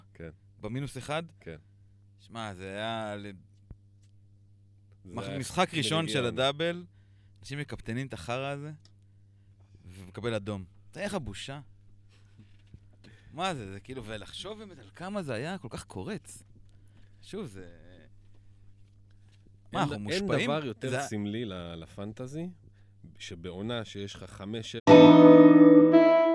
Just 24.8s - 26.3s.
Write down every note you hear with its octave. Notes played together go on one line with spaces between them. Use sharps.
E3 B3 D4 D#4
E4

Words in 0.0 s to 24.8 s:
כן. במינוס אחד? כן. שמע, זה זה היה משחק ראשון. של ה double, אנשים מקפטנים את החרא הזה, ומקבל אדום. תראה איך הבושה. מה זה, זה כאילו, ולחשוב באמת על כמה זה היה כל כך קורץ. שוב, זה... מה, אין- אנחנו אין מושפעים? דבר יותר זה- סמלי לפנטזי, שבעונה שיש לך 5-0